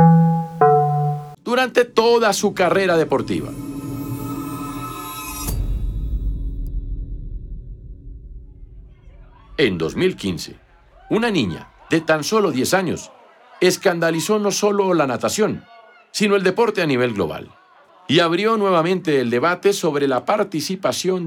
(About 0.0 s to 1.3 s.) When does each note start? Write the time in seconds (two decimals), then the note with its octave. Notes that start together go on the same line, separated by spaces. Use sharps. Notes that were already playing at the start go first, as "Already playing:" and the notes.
Already playing: E3
0.61 D3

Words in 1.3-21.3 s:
durante toda su carrera deportiva. En 2015, una niña de tan solo 10 años escandalizó no solo la natación, sino el deporte a nivel global, y abrió nuevamente el debate sobre la participación